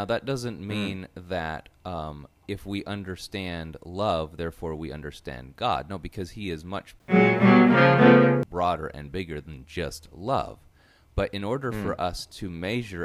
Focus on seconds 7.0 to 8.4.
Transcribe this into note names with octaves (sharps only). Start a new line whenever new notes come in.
A#2 F#3 G#3
B2 F#3 G3 A3
C#3 F3 G#3 A#3
C#3 F3 A3 B3